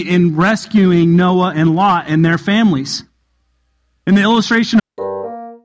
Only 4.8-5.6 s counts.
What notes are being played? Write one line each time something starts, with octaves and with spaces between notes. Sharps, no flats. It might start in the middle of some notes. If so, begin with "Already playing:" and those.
G2 A#4
A#3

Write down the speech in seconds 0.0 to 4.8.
in rescuing Noah and Lot and their families. In the illustration